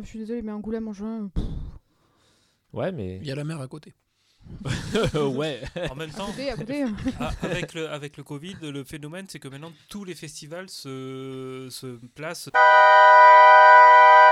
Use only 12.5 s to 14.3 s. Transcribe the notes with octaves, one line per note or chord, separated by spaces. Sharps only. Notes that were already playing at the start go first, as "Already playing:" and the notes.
B4 D#5 F#5 G5